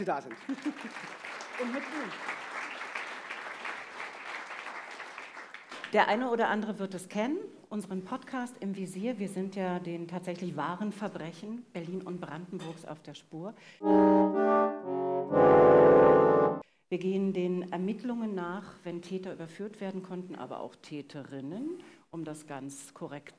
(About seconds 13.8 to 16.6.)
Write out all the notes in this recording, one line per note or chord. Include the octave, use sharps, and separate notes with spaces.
G3 D#4 G#4
A3 D4 G4
C#3 F#3
F#2 D3 E3 G#3 C4 D4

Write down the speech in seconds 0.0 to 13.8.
Sie da sind. Und mit ihm. Der eine oder andere wird es kennen, unseren Podcast im Visier. Wir sind ja den tatsächlich wahren Verbrechen Berlin und Brandenburgs auf der Spur.